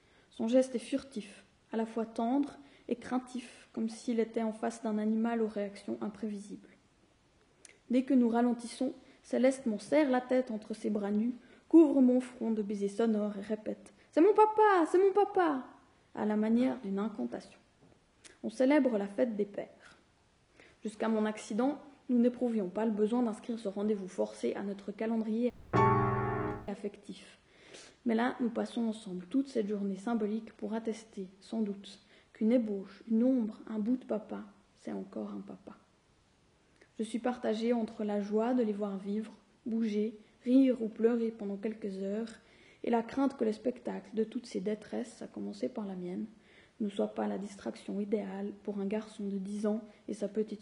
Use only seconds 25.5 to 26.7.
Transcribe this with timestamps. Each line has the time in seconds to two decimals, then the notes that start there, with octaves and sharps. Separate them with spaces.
25.73 B1 G#2 G4 A5 C#6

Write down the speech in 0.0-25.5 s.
Son geste est furtif, à la fois tendre et craintif, comme s'il était en face d'un animal aux réactions imprévisibles. Dès que nous ralentissons, Céleste m'en serre la tête entre ses bras nus, couvre mon front de baisers sonores et répète C'est mon papa, c'est mon papa à la manière d'une incantation. On célèbre la fête des pères. Jusqu'à mon accident, nous n'éprouvions pas le besoin d'inscrire ce rendez-vous forcé à notre calendrier